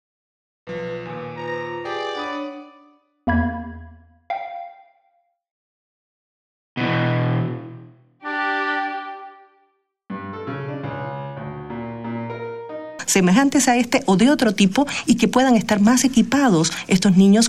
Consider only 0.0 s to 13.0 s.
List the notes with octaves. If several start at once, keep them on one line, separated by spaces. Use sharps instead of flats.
B1 F3 B4
D#2 A#2 G#5
F4 B4 C5 A#5
G4 G#4 D5 G5
D4 C#5 F#5 B5 D#6
E2 A#3 B5 G#6
F5 G5
B2 E3
D4 G4
G2
A4
C#3
D4
C#2
D2
A#2
A#2
A#4
D#4